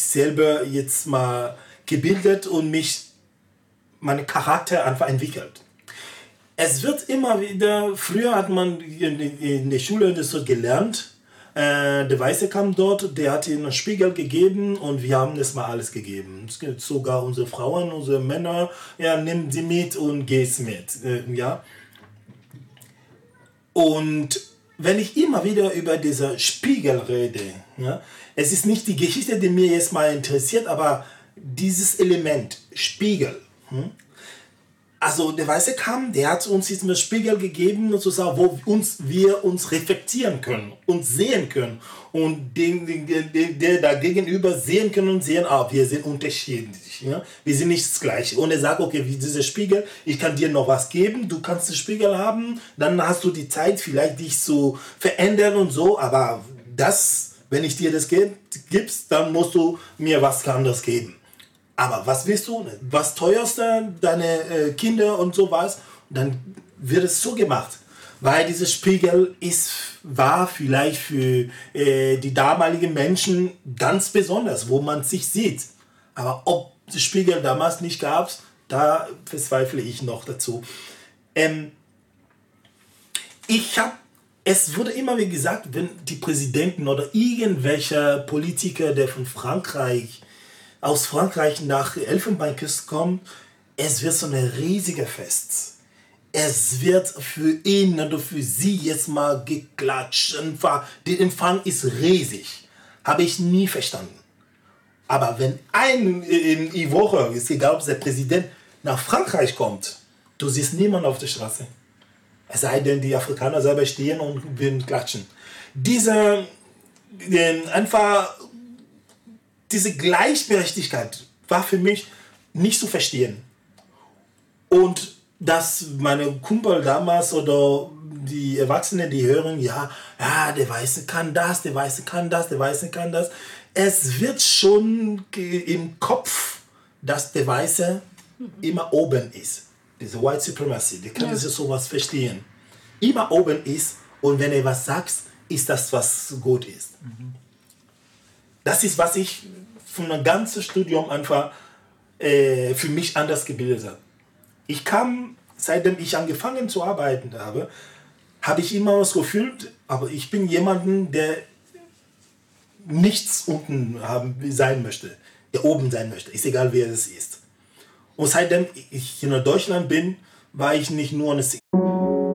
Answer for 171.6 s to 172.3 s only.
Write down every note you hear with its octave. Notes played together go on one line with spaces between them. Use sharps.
F#3
C#4 G#4